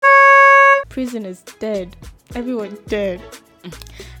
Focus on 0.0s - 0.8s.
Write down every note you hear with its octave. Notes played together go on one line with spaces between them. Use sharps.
C#5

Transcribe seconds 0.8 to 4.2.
Prison is dead. Everyone dead. Mm.